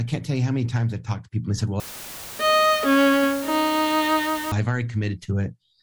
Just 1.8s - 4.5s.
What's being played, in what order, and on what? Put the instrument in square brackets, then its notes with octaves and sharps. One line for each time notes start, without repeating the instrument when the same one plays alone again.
[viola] D#5
C#4
D#4